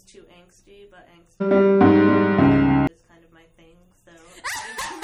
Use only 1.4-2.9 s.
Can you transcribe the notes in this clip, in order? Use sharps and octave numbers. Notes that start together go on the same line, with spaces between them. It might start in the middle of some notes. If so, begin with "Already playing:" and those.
Already playing: G3
G3
G#2
G3
C#2
C#3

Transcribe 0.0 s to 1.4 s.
too angsty, but angst